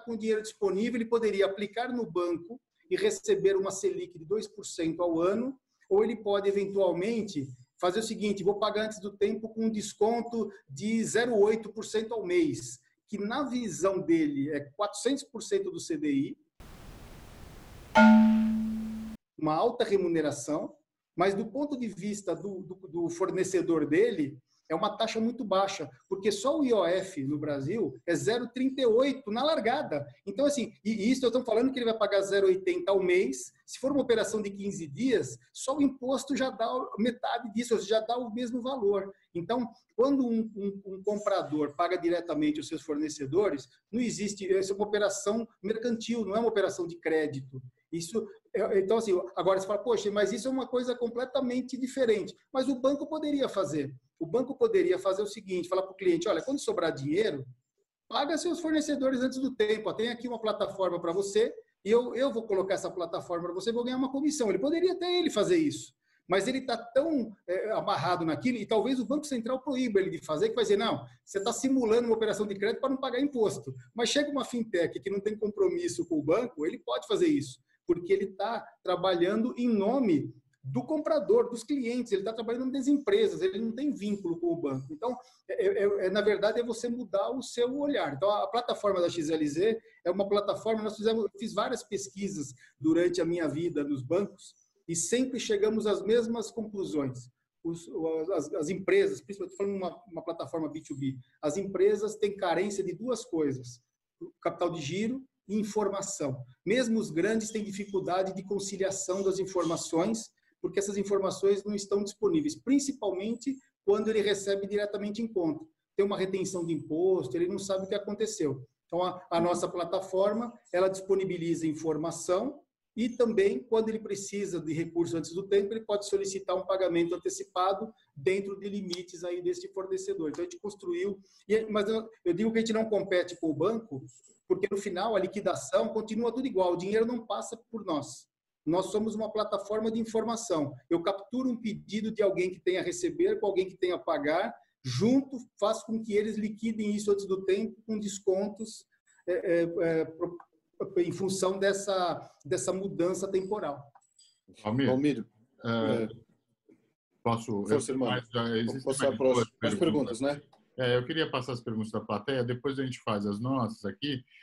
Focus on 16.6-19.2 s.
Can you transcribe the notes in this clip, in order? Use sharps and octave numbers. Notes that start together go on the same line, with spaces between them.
A3 D#5 A5